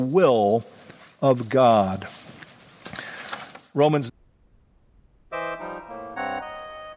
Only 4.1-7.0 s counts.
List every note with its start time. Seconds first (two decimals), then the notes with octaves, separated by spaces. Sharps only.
5.32 E3 C5 D#5 E5 D6 E6
5.60 F3 G3 D#4
5.89 A2 A#3
6.16 G2 C4 C#5 F#5 A#5
6.41 D#5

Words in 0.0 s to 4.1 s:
will of God. Romans